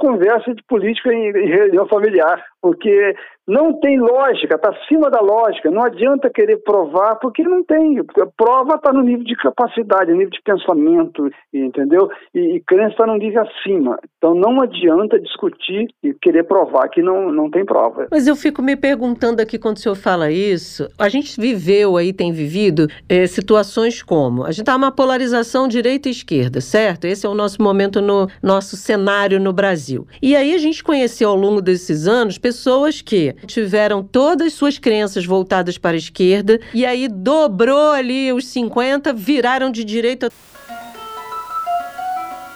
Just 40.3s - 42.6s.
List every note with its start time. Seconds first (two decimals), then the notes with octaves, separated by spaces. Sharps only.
40.55 C#4
40.69 A#3
40.81 A#5
40.94 A4
41.17 B5
41.32 E6
41.50 E6
41.66 F5
41.80 C#4
41.98 F#5
42.16 E4
42.31 C#4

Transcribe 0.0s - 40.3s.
conversa de política em, em reunião familiar, porque não tem lógica, está acima da lógica. Não adianta querer provar, porque não tem. Prova está no nível de capacidade, nível de pensamento, entendeu? E, e crença está no nível acima. Então não adianta discutir e querer provar que não, não tem prova. Mas eu fico me perguntando aqui quando o senhor fala isso. A gente viveu aí, tem vivido é, situações como? A gente está uma polarização direita e esquerda, certo? Esse é o nosso momento no nosso cenário no Brasil. E aí a gente conheceu ao longo desses anos pessoas que tiveram todas suas crenças voltadas para a esquerda e aí dobrou ali os 50, viraram de direita